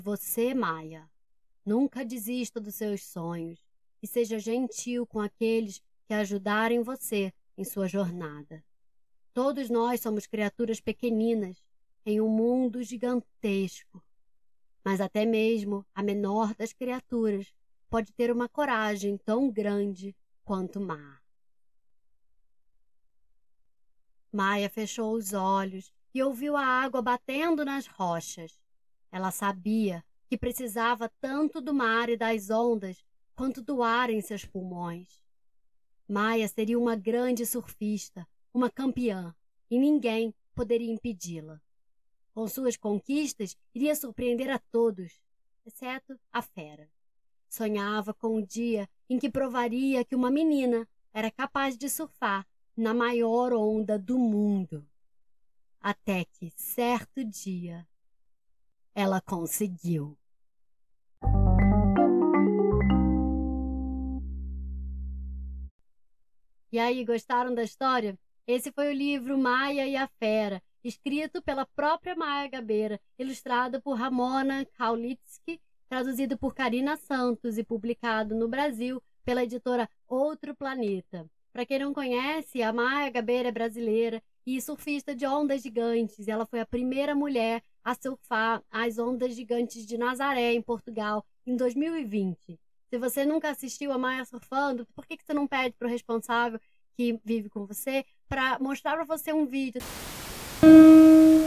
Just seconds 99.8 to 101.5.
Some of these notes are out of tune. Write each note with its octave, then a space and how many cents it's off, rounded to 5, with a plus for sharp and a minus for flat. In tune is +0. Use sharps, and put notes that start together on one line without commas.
D#4 +30